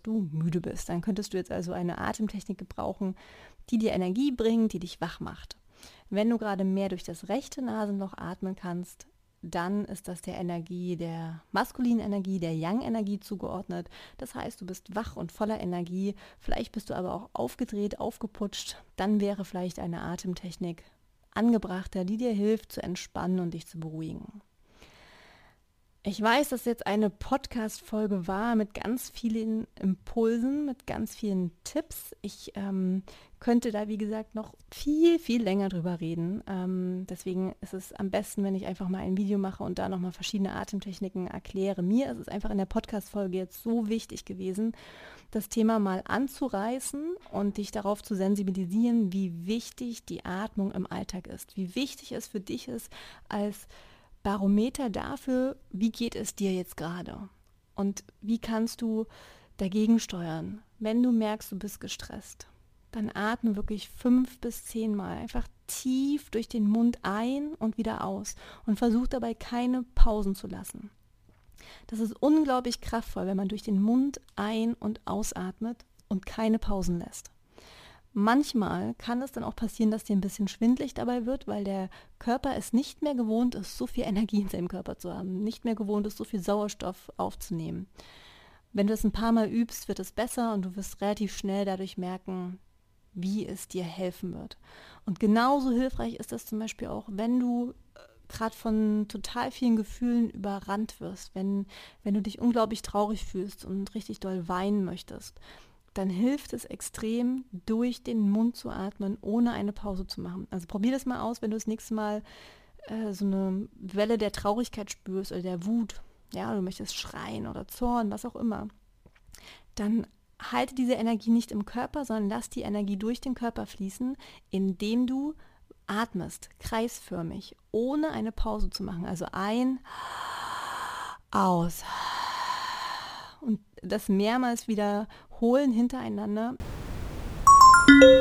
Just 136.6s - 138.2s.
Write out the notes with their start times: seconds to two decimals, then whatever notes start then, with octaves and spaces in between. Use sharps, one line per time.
137.47 C#6
137.61 C6
137.74 F6
137.88 C#4
138.02 C5